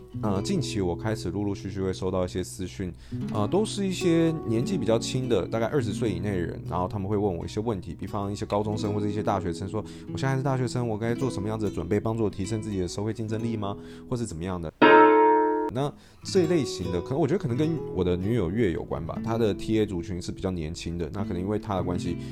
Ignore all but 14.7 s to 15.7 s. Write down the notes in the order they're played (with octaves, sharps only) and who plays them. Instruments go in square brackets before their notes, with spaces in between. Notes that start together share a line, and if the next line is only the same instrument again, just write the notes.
[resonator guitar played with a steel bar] D#4 F4 A4 C#5 A#5